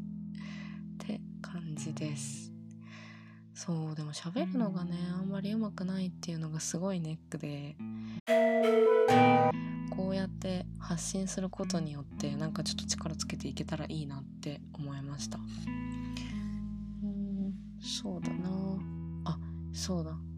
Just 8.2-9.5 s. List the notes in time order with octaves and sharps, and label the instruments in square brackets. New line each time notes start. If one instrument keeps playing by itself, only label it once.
[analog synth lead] A#3 [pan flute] E5
[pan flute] A4
[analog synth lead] B4
[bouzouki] A#2 D#3 G5 [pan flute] B3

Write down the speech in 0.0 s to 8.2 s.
て感じです。そうでも喋るのがねあんまりうまくないっていうのがすごいネックで